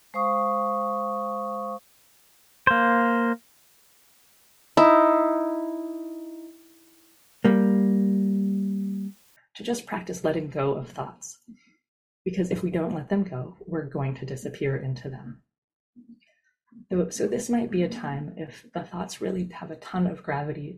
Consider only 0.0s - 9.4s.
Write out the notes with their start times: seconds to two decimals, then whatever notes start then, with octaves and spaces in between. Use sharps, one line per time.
0.14 G#3 C5 F5 C#6 D#6
2.67 A#3 C5
4.77 D#4 E4
7.45 G3 A#3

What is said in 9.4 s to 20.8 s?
to just practice letting go of thoughts. Because if we don't let them go, we're going to disappear into them. So, this might be a time if the thoughts really have a ton of gravity